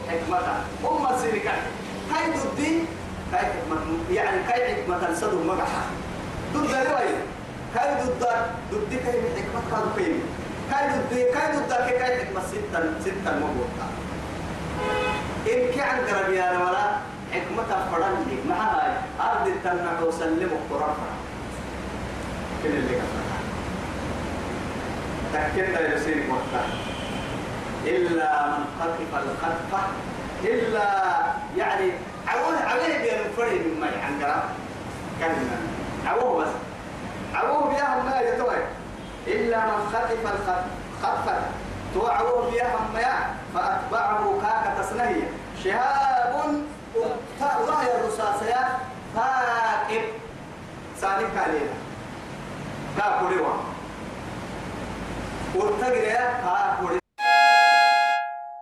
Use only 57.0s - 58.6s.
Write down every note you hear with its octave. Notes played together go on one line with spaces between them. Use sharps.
F5 G#5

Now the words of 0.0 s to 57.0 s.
حكمته أم السرقة هاي ضدي كاي يعني كاي حكمة تنسدوا مقحة ضد رواية. كاي ضد ضد كاي حكمة كانوا كاي كاي ضد كاي ضد كاي حكمة ستة ستة مبوطة إن كان قرب يا ولا حكمة فرنجي مع هاي؟ أرض التنع وسلم القرآن. كل اللي كفر تكتب يسير وقتها. إلا من خطف الخطفة إلا يعني عوه عوه بين فريد من مي عن قراب كلمة. عوه بس. عوه بيهم ما يتوي إلا من خطف الخطفة تو عوه بيهم ما فأتبعه كاكة تصنهي شهاب الله يا الرصاصيات فاكب سالك علينا كاكوريوا. وتجري كاكوري